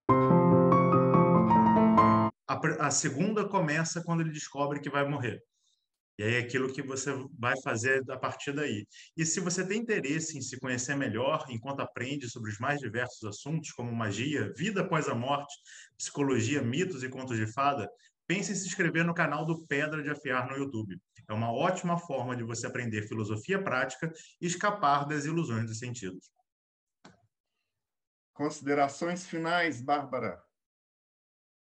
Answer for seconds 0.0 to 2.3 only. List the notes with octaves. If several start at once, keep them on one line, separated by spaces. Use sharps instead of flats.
C3 C6
F3
C3
C3 C#6
C3 D#6
F3 C#6
A2 C6
A2 A#5
A#5
A3
A2 C6